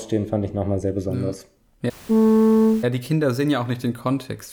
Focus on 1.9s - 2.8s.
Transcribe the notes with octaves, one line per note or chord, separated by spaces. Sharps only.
A3